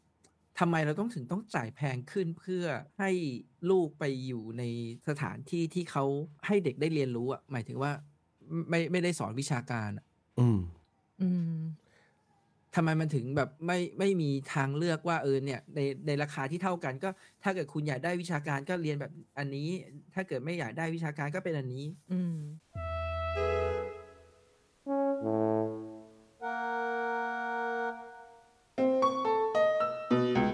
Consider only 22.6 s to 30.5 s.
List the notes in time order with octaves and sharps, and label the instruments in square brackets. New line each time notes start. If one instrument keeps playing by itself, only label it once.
[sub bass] E2 [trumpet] E5
[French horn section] F#2 A4 B4 [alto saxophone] G#4
[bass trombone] C#4
A2
[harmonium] A#3 A#4 F#5
[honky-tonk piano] C4
C#6
A4
D#5
E6
B2
C#2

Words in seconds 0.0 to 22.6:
ทำไมเราต้องถึงต้องจ่ายแพงขึ้นเพื่อให้ลูกไปอยู่ในสถานที่ที่เขาให้เด็กได้เรียนรู้อะหมายถึงว่าไม่ไม่ได้สอนวิชาการอะอืมอืมทำไมมันถึงแบบไม่ไม่มีทางเลือกว่าเออเนี่ย ในในราคาที่เท่ากันก็ถ้าเกิดคุณอยากได้วิชาการก็เรียนแบบอันนี้ถ้าเกิดไม่อยากได้วิชาการก็เป็นอันนี้ อืม